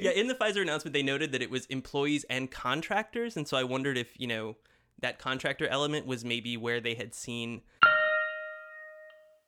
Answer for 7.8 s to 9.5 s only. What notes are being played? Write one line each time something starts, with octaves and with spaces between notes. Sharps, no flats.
D#5 F6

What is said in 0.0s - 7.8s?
Yeah, in the Pfizer announcement, they noted that it was employees and contractors, and so I wondered if you know that contractor element was maybe where they had seen